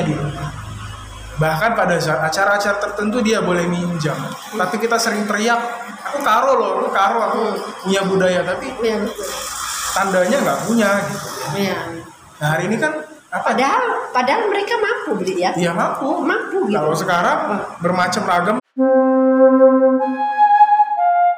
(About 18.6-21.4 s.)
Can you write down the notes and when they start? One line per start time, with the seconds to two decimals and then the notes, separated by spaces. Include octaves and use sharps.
18.77 C4
19.99 G#5
20.97 F5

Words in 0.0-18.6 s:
di rumah. Bahkan pada saat acara-acara tertentu dia boleh minjam. Tapi kita sering teriak aku karo loh aku karo aku punya budaya. Tapi Iya, tandanya nggak punya gitu. Iya. nah hari ini kan apa padahal padahal mereka mampu beli ya. Dia mampu. Mampu gitu. Kalau sekarang bermacam ragam